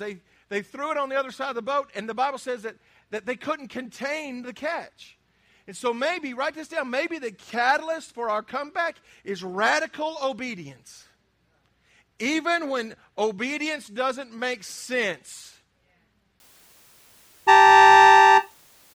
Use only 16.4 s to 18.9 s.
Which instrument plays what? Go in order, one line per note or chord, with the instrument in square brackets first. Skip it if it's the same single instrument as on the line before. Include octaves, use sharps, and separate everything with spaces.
[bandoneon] G4 A5 A#5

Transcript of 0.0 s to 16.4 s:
They, they threw it on the other side of the boat, and the Bible says that, that they couldn't contain the catch. And so maybe, write this down, maybe the catalyst for our comeback is radical obedience. Even when obedience doesn't make sense.